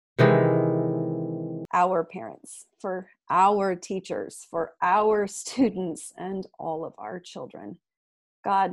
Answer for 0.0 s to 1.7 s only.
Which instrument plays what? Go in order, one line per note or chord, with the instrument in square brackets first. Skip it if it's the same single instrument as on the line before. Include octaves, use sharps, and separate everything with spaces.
[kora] C3 D#3 E3 G#3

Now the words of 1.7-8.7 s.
our parents, for our teachers, for our students, and all of our children. God,